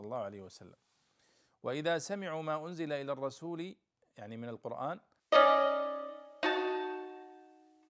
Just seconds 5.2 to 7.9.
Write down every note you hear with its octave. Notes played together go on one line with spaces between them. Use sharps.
C#4 D#4 D5 D#5
D#4 F#4 A5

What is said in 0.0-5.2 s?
الله عليه وسلم. وإذا سمعوا ما أنزل إلى الرسول يعني من القرآن